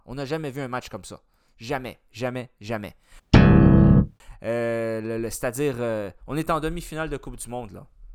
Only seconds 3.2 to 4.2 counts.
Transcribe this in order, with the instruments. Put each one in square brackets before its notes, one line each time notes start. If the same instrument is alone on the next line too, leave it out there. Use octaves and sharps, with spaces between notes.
[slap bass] D1 C2 G2 E3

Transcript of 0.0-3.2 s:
On n'a jamais vu un match comme ça. Jamais, jamais, jamais.